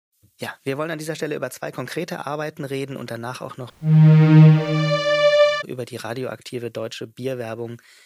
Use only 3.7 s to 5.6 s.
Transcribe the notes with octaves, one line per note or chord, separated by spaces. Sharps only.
D#3
D5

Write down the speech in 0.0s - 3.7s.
Ja, wir wollen an dieser Stelle über zwei konkrete Arbeiten reden und danach auch noch